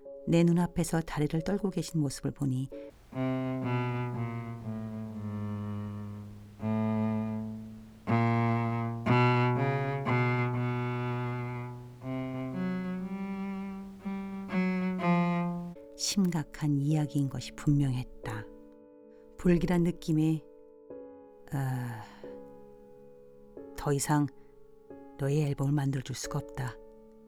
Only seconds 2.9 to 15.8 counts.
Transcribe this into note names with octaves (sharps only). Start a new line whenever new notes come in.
C3
B2
A#2
A2
G#2
A2
A#2
B2
C#3
B2
B2
C3
F#3
G3
G3
F#3
F3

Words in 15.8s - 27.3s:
심각한 이야기인 것이 분명했다. 불길한 느낌에 아, 더 이상 너의 앨범을 만들어줄 수가 없다.